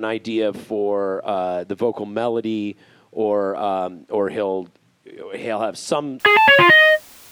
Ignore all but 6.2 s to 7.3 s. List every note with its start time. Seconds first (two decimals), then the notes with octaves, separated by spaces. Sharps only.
6.26 G#4
6.37 A5
6.48 C#5
6.59 F4
6.70 D#5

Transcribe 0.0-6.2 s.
an idea for uh, the vocal melody or um, or he'll he'll have some